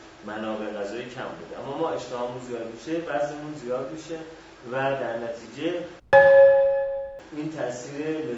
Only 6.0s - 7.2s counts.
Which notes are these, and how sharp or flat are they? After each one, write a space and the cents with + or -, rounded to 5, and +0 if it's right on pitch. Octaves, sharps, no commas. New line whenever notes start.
C#5 -20 G#5 +0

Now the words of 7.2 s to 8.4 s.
این تاثیر